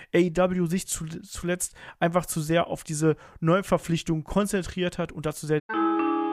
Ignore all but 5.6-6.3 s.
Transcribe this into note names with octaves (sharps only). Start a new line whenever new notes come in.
A3
G#3 E4
D4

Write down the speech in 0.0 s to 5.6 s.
AEW sich zu, zuletzt einfach zu sehr auf diese Neuverpflichtung konzentriert hat und dazu sehr